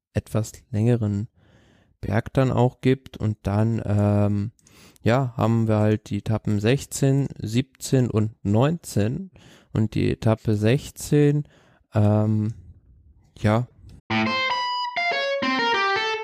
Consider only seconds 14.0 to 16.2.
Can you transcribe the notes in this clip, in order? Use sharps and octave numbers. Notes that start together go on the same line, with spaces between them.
A2
C5
B5
F5
C#5
C4
A#4
G4
A4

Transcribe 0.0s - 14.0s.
etwas längeren Berg dann auch gibt und dann ähm, ja haben wir halt die Etappen 16, 17 und 19 und die Etappe 16 ähm, ja